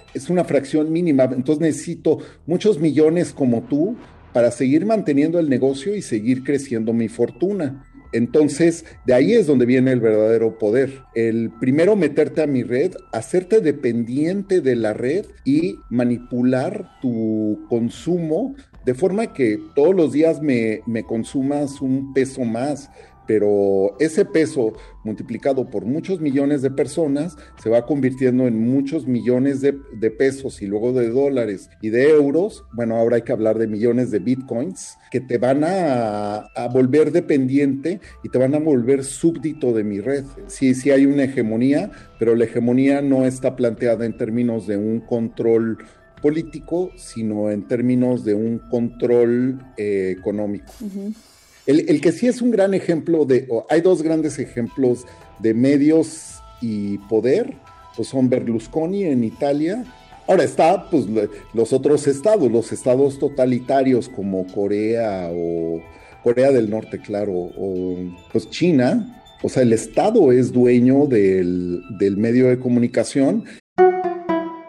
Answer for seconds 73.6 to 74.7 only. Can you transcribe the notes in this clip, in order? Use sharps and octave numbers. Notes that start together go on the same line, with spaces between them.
F#4
F4
E4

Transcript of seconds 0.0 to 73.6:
es una fracción mínima, entonces necesito muchos millones como tú para seguir manteniendo el negocio y seguir creciendo mi fortuna. Entonces, de ahí es donde viene el verdadero poder. El primero meterte a mi red, hacerte dependiente de la red y manipular tu consumo de forma que todos los días me, consumas un peso más, pero ese peso multiplicado por muchos millones de personas se va convirtiendo en muchos millones de, pesos y luego de dólares y de euros. Bueno, ahora hay que hablar de millones de bitcoins que te van a, a volver dependiente y te van a volver súbdito de mi red. Sí, sí hay una hegemonía, pero la hegemonía no está planteada en términos de un control político, sino en términos de un control eh, económico. el, que sí es un gran ejemplo de, hay dos grandes ejemplos de medios y poder, pues son Berlusconi en Italia. Ahora está, pues, los otros estados, los estados totalitarios como Corea o Corea del Norte, claro, o pues China, o sea, el Estado es dueño del, del, medio de comunicación